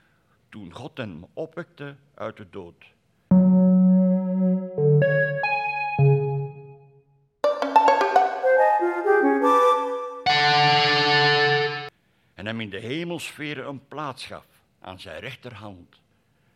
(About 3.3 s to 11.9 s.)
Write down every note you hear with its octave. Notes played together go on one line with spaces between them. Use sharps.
F#3
D3
C#5
G#5
C#3
D5
C#4
A5
C#5
G4
F#5
C5
D#5 G#5 A5
F4
G4 G#4
C#4
B4 A5 D6
A4 F#5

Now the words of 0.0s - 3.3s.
toen God hem opwekte uit de dood